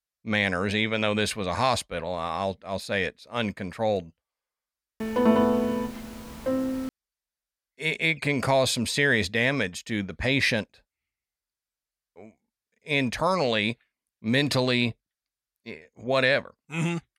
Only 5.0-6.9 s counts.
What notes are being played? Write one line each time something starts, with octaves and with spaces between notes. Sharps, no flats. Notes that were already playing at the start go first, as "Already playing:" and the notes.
Already playing: A3
B3
A3
B3
C4